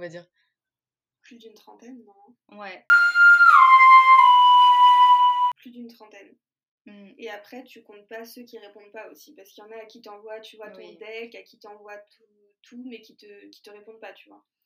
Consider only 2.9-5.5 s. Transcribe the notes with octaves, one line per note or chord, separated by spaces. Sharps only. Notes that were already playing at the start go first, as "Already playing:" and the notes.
Already playing: F6
C6
B5